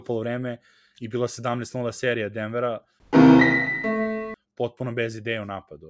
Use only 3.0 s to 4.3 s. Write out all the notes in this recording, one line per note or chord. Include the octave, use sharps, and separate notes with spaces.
D#2 C3 D#3 E3
A#6 B6
A3